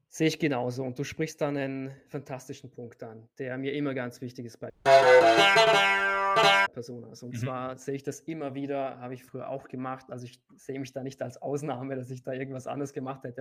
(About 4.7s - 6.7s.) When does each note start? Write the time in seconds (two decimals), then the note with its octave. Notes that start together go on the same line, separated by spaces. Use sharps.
4.86 C3
5.02 B2
5.21 A2
5.37 G3
5.56 A3
5.67 A3
5.73 G3
6.36 A3
6.43 G3